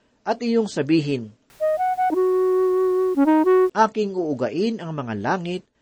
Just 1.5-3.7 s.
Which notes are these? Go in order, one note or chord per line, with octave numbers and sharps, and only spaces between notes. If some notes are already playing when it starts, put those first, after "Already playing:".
D#5
F#5
F#5
D#4
F#4
C#4
D#4
F#4